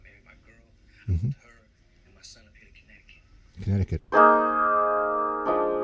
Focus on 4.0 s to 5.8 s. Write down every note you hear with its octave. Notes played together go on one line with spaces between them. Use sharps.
A#3 D#4 G#4 C5
F3 G#3 D4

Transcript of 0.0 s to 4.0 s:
I married my girl. hmm Her and my son up here to Connecticut.